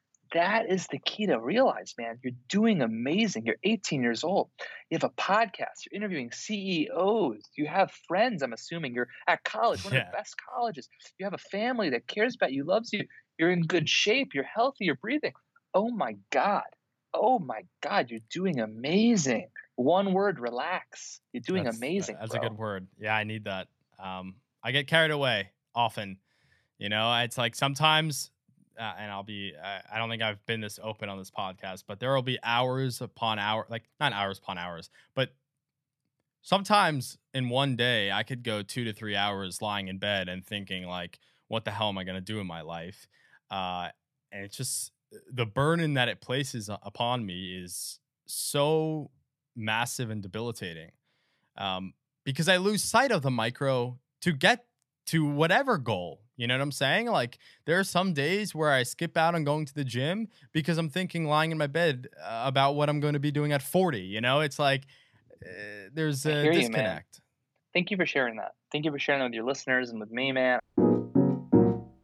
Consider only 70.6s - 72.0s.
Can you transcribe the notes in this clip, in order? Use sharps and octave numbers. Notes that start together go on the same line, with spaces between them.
A#2 F#3 B3 D#4 G#4
C#3 F#3 B3
C2 A#2 F#3 A#3